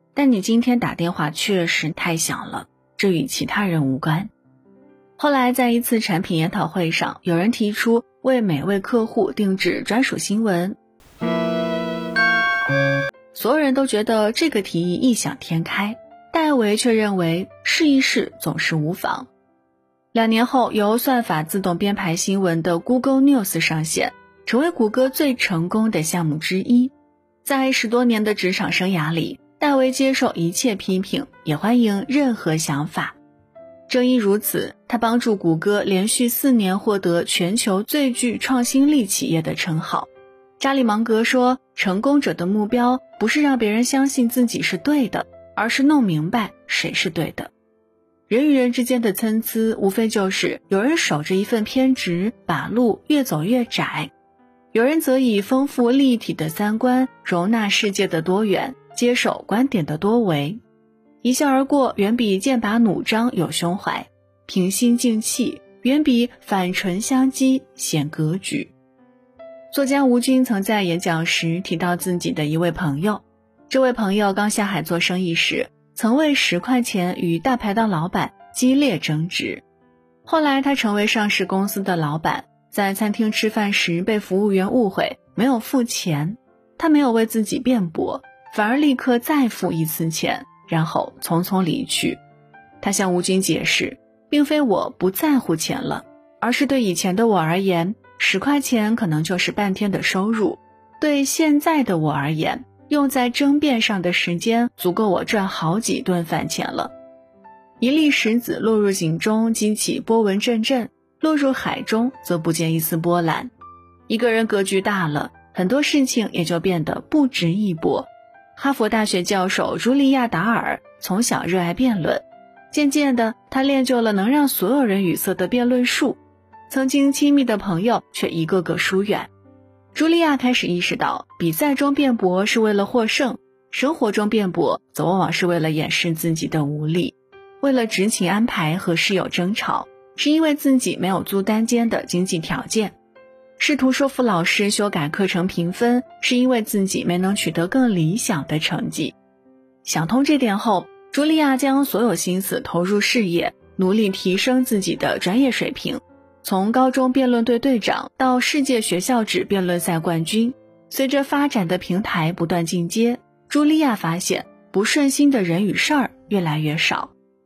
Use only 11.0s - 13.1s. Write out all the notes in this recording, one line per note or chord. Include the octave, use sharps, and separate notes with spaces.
F3 A#3 E4 B4 E5
F5 C#6 G6
C#3 C#5 D6